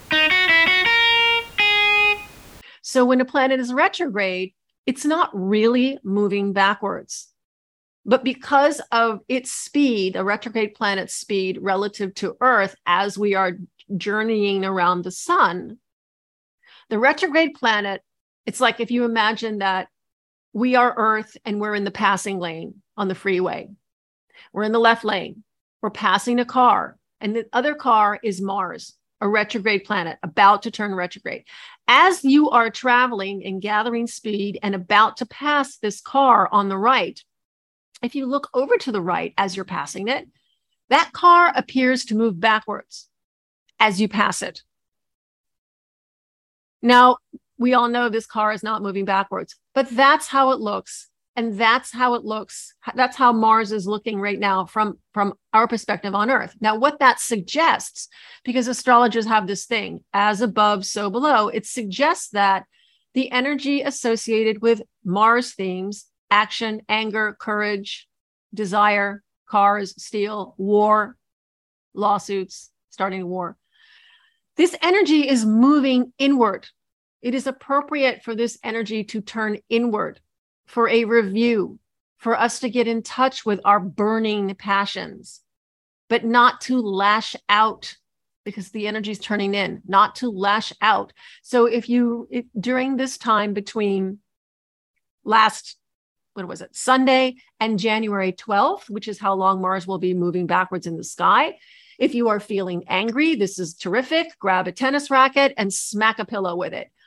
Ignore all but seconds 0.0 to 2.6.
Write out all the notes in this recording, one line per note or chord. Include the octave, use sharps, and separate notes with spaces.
D#4
F#4
E4
F#4
A#4
G#4